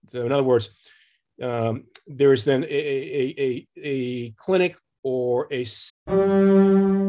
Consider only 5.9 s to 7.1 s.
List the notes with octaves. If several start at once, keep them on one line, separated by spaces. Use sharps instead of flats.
G3